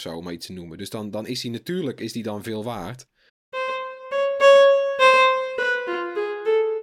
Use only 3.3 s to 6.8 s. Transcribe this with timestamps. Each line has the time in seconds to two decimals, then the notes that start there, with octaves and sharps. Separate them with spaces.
3.54 C5
4.12 C#5
4.41 C#5
5.00 C5
5.58 B4
5.87 F4
6.16 G#4
6.46 A4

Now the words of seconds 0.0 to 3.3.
zo, om maar iets te noemen. Dus dan, dan is die natuurlijk is die dan veel waard.